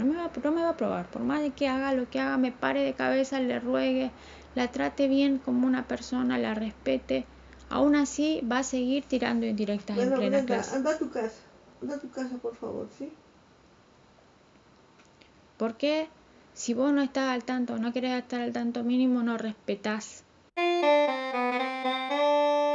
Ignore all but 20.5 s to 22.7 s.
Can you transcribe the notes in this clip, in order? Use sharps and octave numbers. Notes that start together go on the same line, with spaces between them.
F4
D4
C4
B3
B3
C4
C4
D4